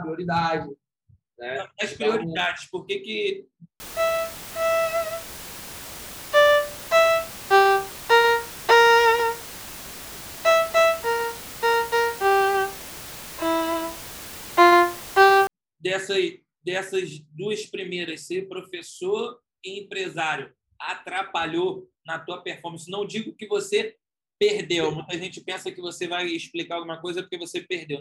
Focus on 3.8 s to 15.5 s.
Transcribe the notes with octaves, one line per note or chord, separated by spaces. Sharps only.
E5
E5
D5
E5
G4
A#4
A#4
E5
E5
A#4
A#4
A#4
G4
E4
F4
G4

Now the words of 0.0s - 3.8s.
prioridade. Né? As prioridades, por que, que